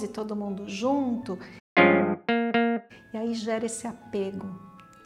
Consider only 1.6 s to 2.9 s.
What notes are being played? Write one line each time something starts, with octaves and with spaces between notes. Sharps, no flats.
G2 F3 G#3 C#4 F4
A#3
A#3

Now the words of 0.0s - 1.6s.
e todo mundo junto,